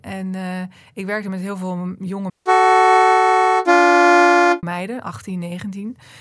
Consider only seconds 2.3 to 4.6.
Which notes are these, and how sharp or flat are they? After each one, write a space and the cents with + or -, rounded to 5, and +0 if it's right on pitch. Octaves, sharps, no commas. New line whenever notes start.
F#4 +15 A4 +0
D4 -35 F4 +0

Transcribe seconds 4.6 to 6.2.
meiden, 18, 19.